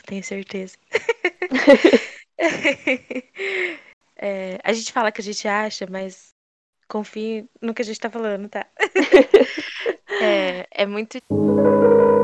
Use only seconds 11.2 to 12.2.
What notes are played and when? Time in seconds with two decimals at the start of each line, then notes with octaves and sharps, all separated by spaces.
11.30 G#2 D#3 G#3 C#4
11.48 B4
11.58 C#5
11.64 B4
11.82 A#4
12.00 B4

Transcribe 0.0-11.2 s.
tenho certeza. é, a gente fala que a gente acha, mas confie no que a gente tá falando, tá? é, é muito